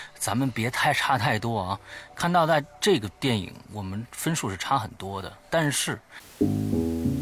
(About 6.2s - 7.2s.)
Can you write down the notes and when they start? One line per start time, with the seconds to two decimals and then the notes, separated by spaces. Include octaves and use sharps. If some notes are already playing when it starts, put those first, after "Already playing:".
6.41 G#1
6.72 E2
7.05 C#3